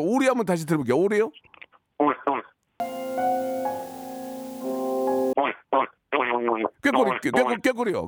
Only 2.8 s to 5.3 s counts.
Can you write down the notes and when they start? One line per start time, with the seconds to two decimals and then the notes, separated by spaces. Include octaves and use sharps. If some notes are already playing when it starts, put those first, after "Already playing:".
Already playing: F3 A#3 C4 F4 F5
3.18 F#5
3.65 A#2 F3 C4 F#4 G#5
4.60 C3 F#3 C4 F4
5.07 G#5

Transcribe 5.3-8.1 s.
꾀꼬리, 꾀, 꾀, 꾀꼬리요.